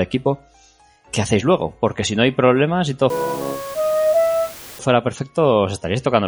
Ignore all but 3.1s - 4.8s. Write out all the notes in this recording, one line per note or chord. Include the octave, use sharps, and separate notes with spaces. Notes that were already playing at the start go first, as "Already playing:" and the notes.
Already playing: C#2 C#3 E3 B4
C#5
D#5
E5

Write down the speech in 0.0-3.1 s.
equipo. ¿Qué hacéis luego? Porque si no hay problemas y todo